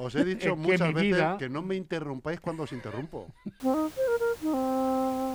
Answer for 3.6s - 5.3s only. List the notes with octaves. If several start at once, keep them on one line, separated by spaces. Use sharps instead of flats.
C4
D#4
C5
A#4
A#4
D#4
C4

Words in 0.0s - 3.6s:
Os he dicho muchas veces vida- que no me interrumpáis cuando os interrumpo.